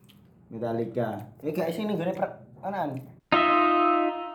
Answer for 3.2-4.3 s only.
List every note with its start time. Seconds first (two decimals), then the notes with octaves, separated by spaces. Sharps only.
3.32 D#4 F4 D#5 E5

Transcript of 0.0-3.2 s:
Metallica. Ini gak sing ning gone per kanan.